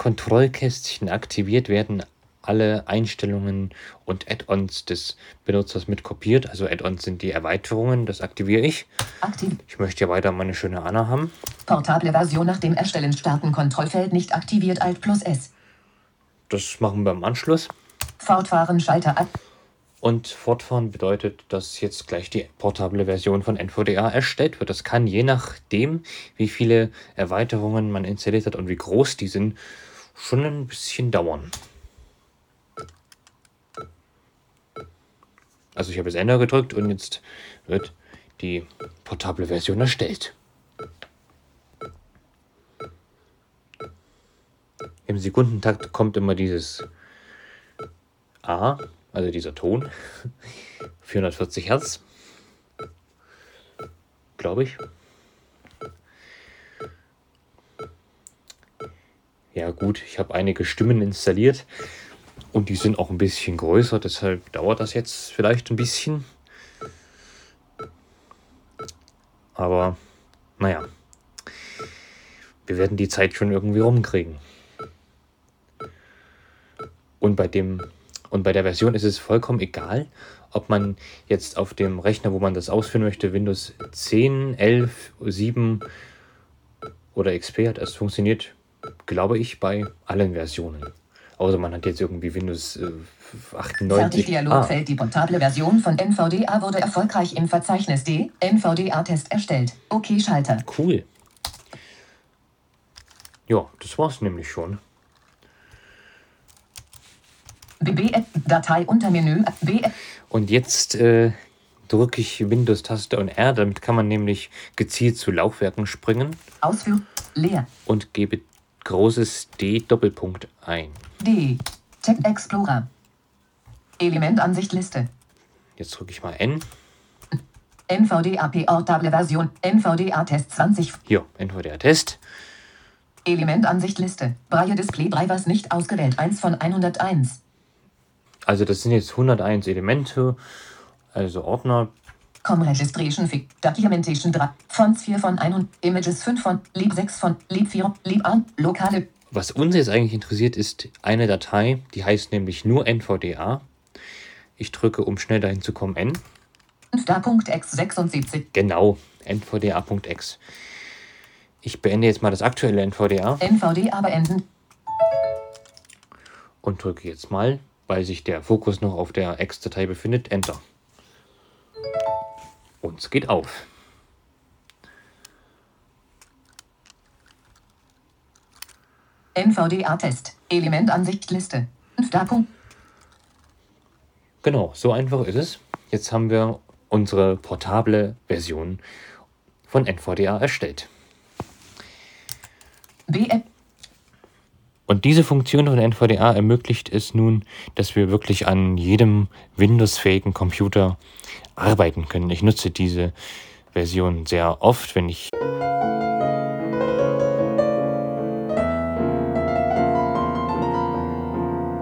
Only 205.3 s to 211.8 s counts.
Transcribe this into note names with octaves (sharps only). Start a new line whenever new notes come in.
A#4
C#3 B4
F5
E3 A3 F#5
F5
C#3 D#5
E3 A3
B4
C5
B4
C#3 C#5
C#5
E3 A3 C#5
D5
C#3
E3 A3
D#5
E2 E5
C#3 F3 A#3
E2 E5
F5
E5
F#5
C#3 F3 A#3 F5
B5
E2 C6
C6
A5
C#3 F3 A#3
A#5
B5
E2
C#3 F3 A#3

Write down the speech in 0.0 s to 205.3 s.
Kontrollkästchen aktiviert, werden alle Einstellungen und Add-ons des Benutzers mit kopiert. Also Add-ons sind die Erweiterungen, das aktiviere ich. Aktiv. Ich möchte ja weiter meine schöne Anna haben. Portable Version nach dem Erstellen starten Kontrollfeld nicht aktiviert Alt plus S. Das machen wir im Anschluss. Fortfahren Schalter ab. Und fortfahren bedeutet, dass jetzt gleich die portable Version von NVDA erstellt wird. Das kann je nachdem, wie viele Erweiterungen man installiert hat und wie groß die sind, schon ein bisschen dauern. Also ich habe jetzt Enter gedrückt und jetzt wird die portable Version erstellt. Im Sekundentakt kommt immer dieses A, also dieser Ton, 440 Hertz, glaube ich. Ja gut, ich habe einige Stimmen installiert und die sind auch ein bisschen größer, deshalb dauert das jetzt vielleicht ein bisschen. Aber naja, wir werden die Zeit schon irgendwie rumkriegen. Und bei dem und bei der Version ist es vollkommen egal, ob man jetzt auf dem Rechner, wo man das ausführen möchte, Windows 10, 11, 7 oder XP hat. Es funktioniert, glaube ich, bei allen Versionen. Außer man hat jetzt irgendwie Windows äh, 98. Fertig Dialogfeld. Ah. Die portable Version von NVDA wurde erfolgreich im Verzeichnis D, NVDA-Test erstellt. Okay, Schalter. Cool. Ja, das war's nämlich schon. BB Datei unter Menü Und jetzt äh, drücke ich Windows-Taste und R, damit kann man nämlich gezielt zu Laufwerken springen. Ausführen leer. Und gebe großes D Doppelpunkt ein. D Chat Explorer. Elementansicht Liste. Jetzt drücke ich mal N. NVDA portable Version NVDA Test 20. Hier, NVDA Test. Elementansicht Liste. Braille Display Drivers nicht ausgewählt. 1 von 101. Also das sind jetzt 101 Elemente, also Ordner. Com Registration Fic, Documentation 3, Fonts 4 von 1 und Images 5 von, Lib 6 von, Lib 4, Lib an, lokale. Was uns jetzt eigentlich interessiert, ist eine Datei, die heißt nämlich nur NVDA. Ich drücke, um schnell dahin zu kommen, N. NVDA.x76. Genau, NVDA.x. Ich beende jetzt mal das aktuelle NVDA. NVDA beenden. Und drücke jetzt mal weil sich der Fokus noch auf der X-Datei befindet, Enter. Und es geht auf. NVDA-Test. Elementansicht-Liste. Genau, so einfach ist es. Jetzt haben wir unsere portable Version von NVDA erstellt. BF und diese Funktion von NVDA ermöglicht es nun, dass wir wirklich an jedem Windows-fähigen Computer arbeiten können. Ich nutze diese Version sehr oft, wenn ich